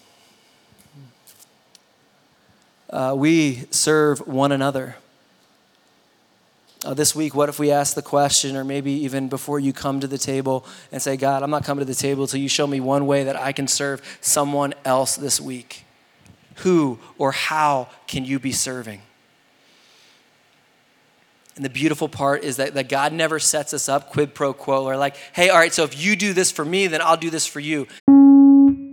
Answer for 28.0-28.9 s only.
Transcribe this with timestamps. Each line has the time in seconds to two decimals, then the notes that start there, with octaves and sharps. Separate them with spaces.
28.08 C#4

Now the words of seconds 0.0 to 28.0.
Uh, we serve one another. Uh, this week, what if we ask the question, or maybe even before you come to the table and say, God, I'm not coming to the table until you show me one way that I can serve someone else this week? Who or how can you be serving? And the beautiful part is that, that God never sets us up quid pro quo or like, hey, all right, so if you do this for me, then I'll do this for you.